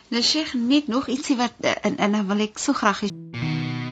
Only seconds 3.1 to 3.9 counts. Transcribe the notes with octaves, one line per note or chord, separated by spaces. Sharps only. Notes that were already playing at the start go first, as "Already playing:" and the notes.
Already playing: E3
A#2
B2 D#3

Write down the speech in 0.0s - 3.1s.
Nou Sheikh, net nog ietsie wat eh, en en dan wil ek so graag hê